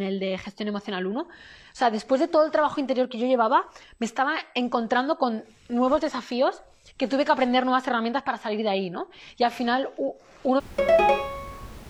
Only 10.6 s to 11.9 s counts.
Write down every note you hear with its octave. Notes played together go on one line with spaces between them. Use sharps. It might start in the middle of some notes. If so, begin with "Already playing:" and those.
C#5
E5
G#4
C#5